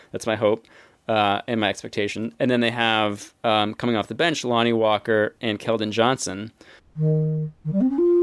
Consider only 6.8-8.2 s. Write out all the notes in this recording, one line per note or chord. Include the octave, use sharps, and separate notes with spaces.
D#3
D#3
G3
C4
C#4
F4